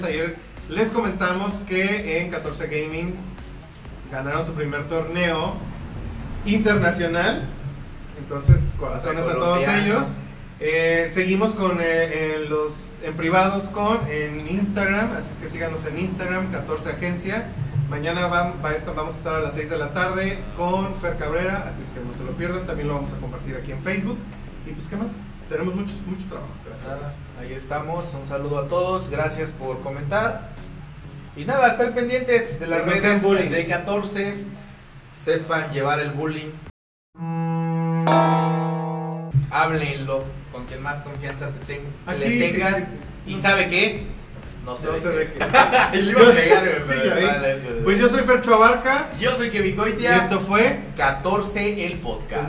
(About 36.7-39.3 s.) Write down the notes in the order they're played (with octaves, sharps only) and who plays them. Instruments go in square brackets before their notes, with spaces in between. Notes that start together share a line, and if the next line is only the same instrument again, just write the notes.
[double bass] E3
[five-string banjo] D#3 E4